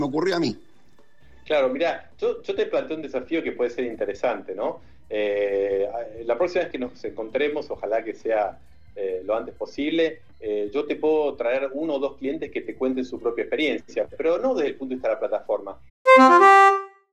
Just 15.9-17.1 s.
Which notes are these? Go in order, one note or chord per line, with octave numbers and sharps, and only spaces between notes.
C5
C4
F4
G4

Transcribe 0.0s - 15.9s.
me ocurrió a mí. Claro, mira, yo, te planteo un desafío que puede ser interesante, ¿no? Eh, la próxima vez que nos encontremos, ojalá que sea eh, lo antes posible, eh, yo te puedo traer uno o dos clientes que te cuenten su propia experiencia, pero no desde el punto de vista de la plataforma.